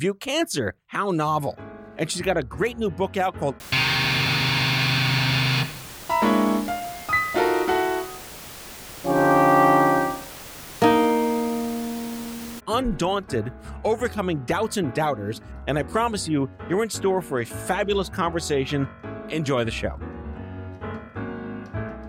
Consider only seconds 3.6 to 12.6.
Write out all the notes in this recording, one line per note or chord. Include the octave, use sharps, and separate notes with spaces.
C3 D#3
E5 A#5 B5
G#3 A#3 D4 E4 C#5
F5
D#6 B6
D#4 F4 F#4 A4 A#4
E4 F#4 A4 F#5
D3 F3 C#4 D#4 G4
A#3 D#4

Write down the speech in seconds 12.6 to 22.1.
Undaunted Overcoming Doubts and Doubters. And I promise you, you're in store for a fabulous conversation. Enjoy the show.